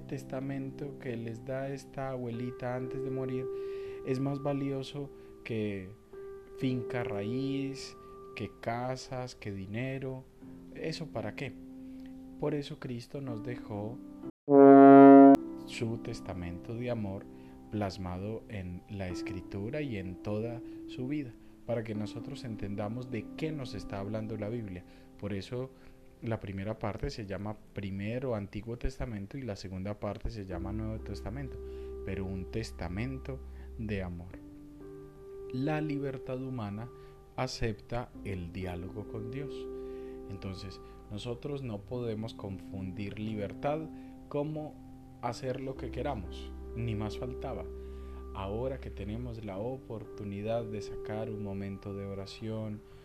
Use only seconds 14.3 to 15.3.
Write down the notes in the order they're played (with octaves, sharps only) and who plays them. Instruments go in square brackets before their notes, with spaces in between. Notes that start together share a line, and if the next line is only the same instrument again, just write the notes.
[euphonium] C#3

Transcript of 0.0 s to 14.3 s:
testamento que les da esta abuelita antes de morir es más valioso que finca raíz, que casas, que dinero. ¿Eso para qué? Por eso Cristo nos dejó